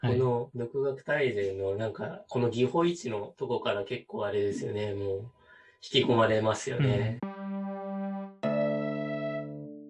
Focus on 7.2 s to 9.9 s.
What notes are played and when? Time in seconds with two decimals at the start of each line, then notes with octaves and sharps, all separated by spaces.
7.23 G3
8.43 D2 E5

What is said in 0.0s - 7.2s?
はい。この独学大全のなんか、この技法一のとこから結構あれですよね、もう、引き込まれますよね。